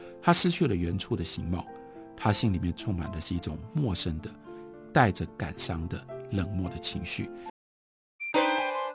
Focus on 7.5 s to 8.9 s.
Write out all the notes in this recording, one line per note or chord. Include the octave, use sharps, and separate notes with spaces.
D7
D4 D#4 B4 C5 G5
G#5
C6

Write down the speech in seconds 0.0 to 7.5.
他失去了原初的形貌，他心里面充满的是一种陌生的、带着感伤的冷漠的情绪。